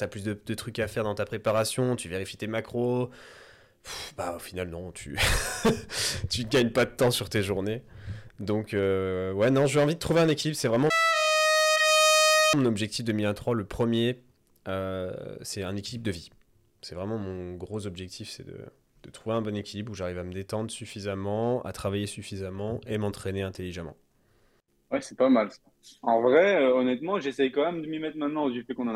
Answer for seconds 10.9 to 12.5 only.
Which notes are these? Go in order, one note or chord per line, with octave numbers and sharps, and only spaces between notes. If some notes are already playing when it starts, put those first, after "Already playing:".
Already playing: E5
D#5
D#5